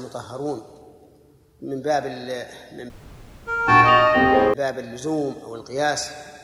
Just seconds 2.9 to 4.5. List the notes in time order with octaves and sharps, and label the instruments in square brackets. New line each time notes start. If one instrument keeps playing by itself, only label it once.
[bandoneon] A#4
[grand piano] A#1 [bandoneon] F#4 G5 A5
[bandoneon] D#5 [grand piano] C#6 D#6 F7
[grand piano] F1 C4 G5
[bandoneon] A2 [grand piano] G#4 C5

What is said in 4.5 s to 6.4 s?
باب اللزوم أو القياس